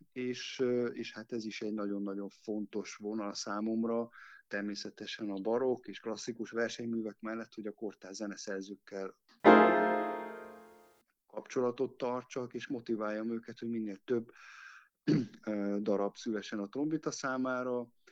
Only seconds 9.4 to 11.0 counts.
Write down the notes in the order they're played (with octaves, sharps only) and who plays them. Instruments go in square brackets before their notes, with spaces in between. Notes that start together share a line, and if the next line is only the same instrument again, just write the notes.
[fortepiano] A3 D#4 F4 G#4 A#4 C5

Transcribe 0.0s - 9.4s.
és, és hát ez is egy nagyon-nagyon fontos vonal számomra, természetesen a barokk és klasszikus versenyművek mellett, hogy a kortár zeneszerzőkkel